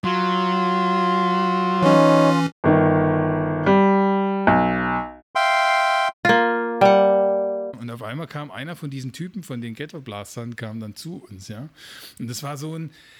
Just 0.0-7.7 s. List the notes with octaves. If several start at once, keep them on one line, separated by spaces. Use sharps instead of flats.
F#3 F4
E3 C#4 D#4 C#5
G1 D#3
G3
B1
E5 F5 G5 C6
A#3 F4
G3 F#5